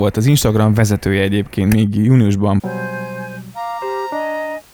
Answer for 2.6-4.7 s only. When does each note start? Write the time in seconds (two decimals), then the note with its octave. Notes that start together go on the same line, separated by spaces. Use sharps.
2.64 B2 F#3 G3 C5 G#5 G6
3.55 F5 A#5 D6 F6
3.82 G4 C5
4.12 D4 D#5 G#5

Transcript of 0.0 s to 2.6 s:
volt. Az Instagram vezetője egyébként még júniusban